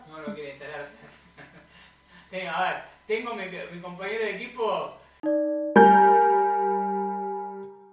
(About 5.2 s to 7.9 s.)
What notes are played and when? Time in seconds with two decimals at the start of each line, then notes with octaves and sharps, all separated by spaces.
5.23 D#4 D5
5.76 G3 A#4 G#5 G6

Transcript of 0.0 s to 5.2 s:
No lo quiere instalar. Venga, a ver, tengo mi, mi compañero de equipo